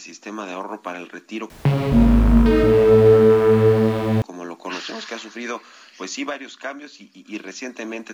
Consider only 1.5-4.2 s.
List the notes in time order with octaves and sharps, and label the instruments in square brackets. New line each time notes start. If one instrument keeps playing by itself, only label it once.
[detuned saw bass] C#3
[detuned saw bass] G#1 [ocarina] A#3
[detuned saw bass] D#4 [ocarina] A4
[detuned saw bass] A2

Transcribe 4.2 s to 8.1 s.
como lo conocemos, que ha sufrido, pues sí, varios cambios y, recientemente